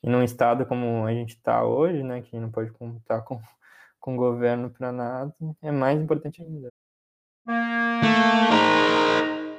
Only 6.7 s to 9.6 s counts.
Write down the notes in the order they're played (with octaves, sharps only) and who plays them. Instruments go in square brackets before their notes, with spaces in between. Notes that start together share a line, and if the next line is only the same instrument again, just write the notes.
[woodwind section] A#3
[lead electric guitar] A3
[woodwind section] D#3 G#4 A#5 [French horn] D#4 [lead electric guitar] A#4 C5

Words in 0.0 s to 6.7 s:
E num estado como a gente está hoje, né, que não pode contar com, com o governo para nada, é mais importante ainda.